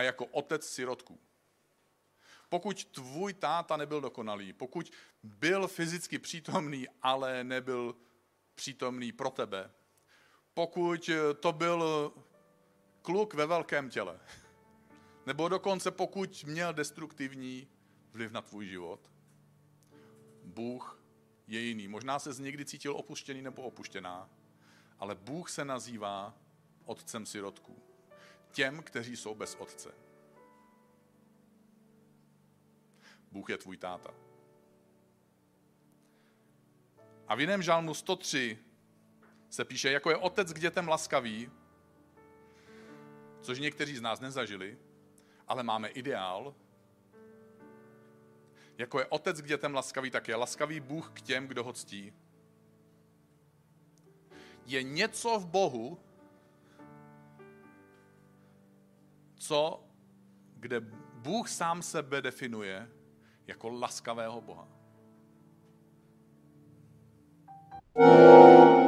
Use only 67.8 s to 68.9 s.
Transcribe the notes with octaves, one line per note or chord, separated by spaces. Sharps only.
A#2 E3 C4 C#4 A#4 F#5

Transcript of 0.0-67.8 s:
jako otec sirotků. Pokud tvůj táta nebyl dokonalý, pokud byl fyzicky přítomný, ale nebyl přítomný pro tebe, pokud to byl kluk ve velkém těle, nebo dokonce pokud měl destruktivní vliv na tvůj život, Bůh je jiný. Možná se z někdy cítil opuštěný nebo opuštěná, ale Bůh se nazývá otcem sirotků. Těm, kteří jsou bez otce. Bůh je tvůj táta. A v jiném žalmu 103 se píše, jako je otec k dětem laskavý, což někteří z nás nezažili, ale máme ideál. Jako je otec k dětem laskavý, tak je laskavý Bůh k těm, kdo ho ctí. Je něco v Bohu, co, kde Bůh sám sebe definuje jako laskavého Boha.